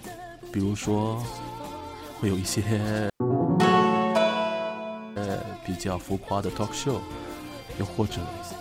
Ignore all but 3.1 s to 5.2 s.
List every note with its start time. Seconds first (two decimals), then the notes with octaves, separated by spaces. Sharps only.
3.20 B2
3.30 C#3
3.40 E3
3.49 F#3
3.59 A3 F#4 A4 C#5
4.15 E4 B4 E5 B5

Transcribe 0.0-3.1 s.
比如说，会有一些